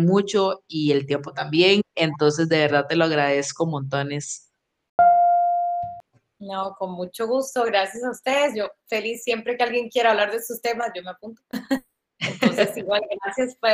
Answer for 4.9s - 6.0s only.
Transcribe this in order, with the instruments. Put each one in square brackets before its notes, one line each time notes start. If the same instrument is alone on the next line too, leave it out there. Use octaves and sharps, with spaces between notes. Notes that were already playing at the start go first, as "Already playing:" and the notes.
[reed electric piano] F5